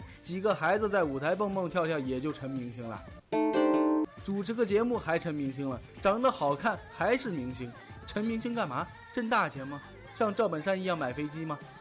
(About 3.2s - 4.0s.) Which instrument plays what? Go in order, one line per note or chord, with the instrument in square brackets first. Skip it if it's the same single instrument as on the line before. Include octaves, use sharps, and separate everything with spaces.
[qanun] A3 [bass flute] D#4
[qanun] D4 G4 C5 [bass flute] D#4
[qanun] A3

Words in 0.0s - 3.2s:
几个孩子在舞台蹦蹦跳跳也就成明星了，